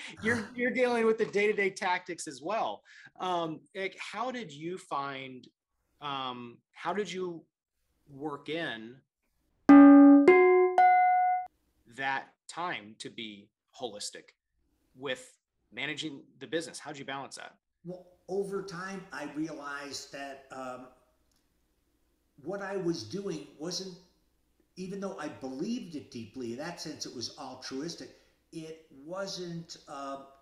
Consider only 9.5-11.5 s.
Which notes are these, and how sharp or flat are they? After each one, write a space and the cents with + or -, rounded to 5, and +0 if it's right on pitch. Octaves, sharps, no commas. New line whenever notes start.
C#4 +35
F#4 -20
F#5 -20